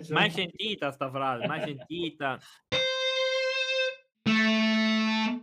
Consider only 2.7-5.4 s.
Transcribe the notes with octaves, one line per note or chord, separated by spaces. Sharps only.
C5
A3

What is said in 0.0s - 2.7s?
Cioè... Mai sentita sta frase, mai sentita.